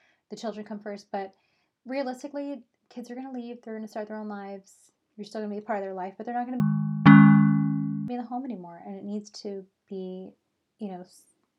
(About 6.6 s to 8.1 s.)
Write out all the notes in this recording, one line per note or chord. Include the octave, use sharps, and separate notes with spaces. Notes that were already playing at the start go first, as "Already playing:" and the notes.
Already playing: D#3 G#3
D#3 G#3 C#4